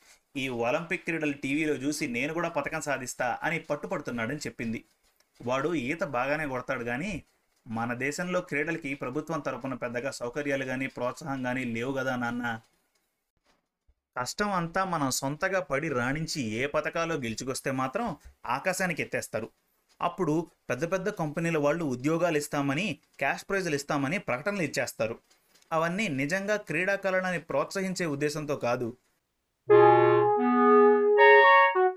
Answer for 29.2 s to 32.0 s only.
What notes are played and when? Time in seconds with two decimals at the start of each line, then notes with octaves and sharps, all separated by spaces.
29.69 B2 F4 G#4
30.39 B3
31.18 C#5 A#5
31.44 C#6
31.75 F#4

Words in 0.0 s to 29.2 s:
ఈ ఒలింపిక్ క్రీడలు టీవీలో చూసి నేను కూడా పథకం సాధిస్తా అని పట్టుపడుతున్నాడని చెప్పింది. వాడు ఈత బాగానే కొడతాడు కానీ మన దేశంలో క్రీడలకి ప్రభుత్వం తరపున పెద్దగా సౌకర్యాలు కానీ ప్రోత్సాహం కానీ లేవు కదా నాన్న. కష్టం అంతా మనం సొంతగా పడి రాణించి ఏ పథకాలో గెలుచుకొస్తే మాత్రం ఆకాశానికి ఎత్తేస్తారు. అప్పుడు పెద్ద పెద్ద కంపెనీల వాళ్ళు ఉద్యోగాలు ఇస్తామని క్యాష్ ప్రైజులు ఇస్తామని ప్రకటనలు ఇచ్చేస్తారు. అవన్నీ నిజంగా క్రీడాకారులని ప్రోత్సహించే ఉద్దేశంతో కాదు